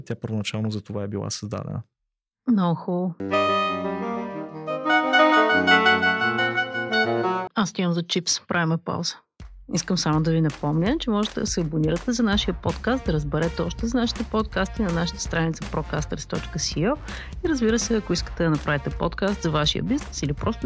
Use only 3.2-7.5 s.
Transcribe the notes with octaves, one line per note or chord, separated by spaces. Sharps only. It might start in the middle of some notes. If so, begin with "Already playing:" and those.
Already playing: G2
G3 D#5
G3
F#2
G3
A#3
G3
D#3
D#3
C4 D#5
D#4
F#5
C4
F#5
D#4
F#5
A3
F#2 F#5
A3 F#5
F#2 F#5
A3 F#5
A#2 F#5
C4 F#5
C4 F#5
A#2 F#5
A3 F#5
A#2
F#3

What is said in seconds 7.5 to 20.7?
Аз отивам за чипс. Правиме пауза. Искам само да ви напомня, че можете да се абонирате за нашия подкаст, да разберете още за нашите подкасти на нашата страница procasters.co и разбира се, ако искате да направите подкаст за вашия бизнес или просто